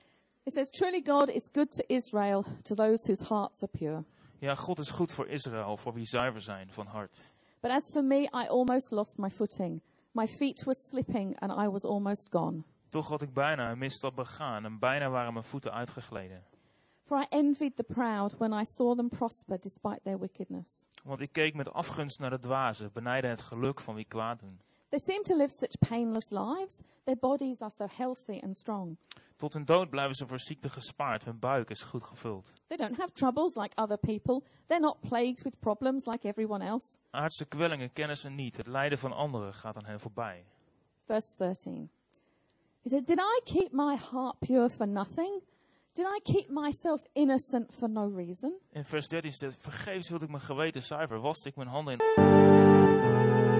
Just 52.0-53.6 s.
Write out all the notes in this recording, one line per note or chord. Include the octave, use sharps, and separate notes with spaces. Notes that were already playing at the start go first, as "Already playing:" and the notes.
Already playing: A4
G2 D3 G3 A#3
B2 G#3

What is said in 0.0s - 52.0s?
It says, Truly God is good to Israel, to those whose hearts are pure. Ja, God is goed voor Israël, voor wie zuiver zijn van hart. But as for me, I almost lost my footing. My feet were slipping and I was almost gone. Toch had ik bijna een misstap begaan en bijna waren mijn voeten uitgegleden. For I envied the proud when I saw them prosper despite their wickedness. Want ik keek met afgunst naar de dwazen, benijden het geluk van wie kwaad doen. They seem to live such painless lives. Their bodies are so healthy and strong. Tot hun dood blijven ze voor ziekte gespaard, hun buik is goed gevuld. They don't have troubles like other people. They're not plagued with problems like everyone else. Aardse kwellingen kennen ze niet, het lijden van anderen gaat aan hen voorbij. Verse 13. He said, Did I keep my heart pure for nothing? Did I keep myself innocent for no reason? In vers 13 staat, vergeefs hield ik mijn geweten zuiver, waste ik mijn handen in